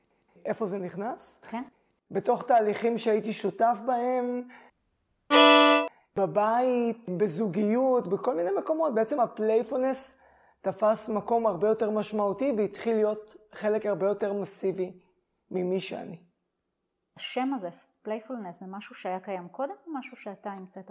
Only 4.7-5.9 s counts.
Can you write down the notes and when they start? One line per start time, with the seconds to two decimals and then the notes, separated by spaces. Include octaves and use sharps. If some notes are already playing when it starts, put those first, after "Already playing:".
5.31 D4 B4 E5